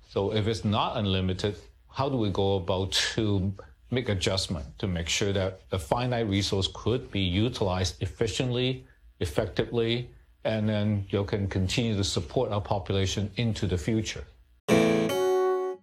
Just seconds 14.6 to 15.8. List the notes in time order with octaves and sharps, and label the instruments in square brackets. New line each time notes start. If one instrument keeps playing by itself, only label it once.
[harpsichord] E2 A2 C#3
[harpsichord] C#4 [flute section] F#4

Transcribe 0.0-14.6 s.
So if it's not unlimited, how do we go about to make adjustment to make sure that the finite resource could be utilized efficiently, effectively, and then you know, can continue to support our population into the future.